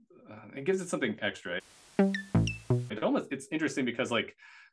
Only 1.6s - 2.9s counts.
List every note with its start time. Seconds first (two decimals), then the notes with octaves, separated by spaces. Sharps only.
1.99 G3
2.14 A6
2.35 A1
2.47 E7
2.70 B2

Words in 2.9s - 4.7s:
It almost it's interesting because like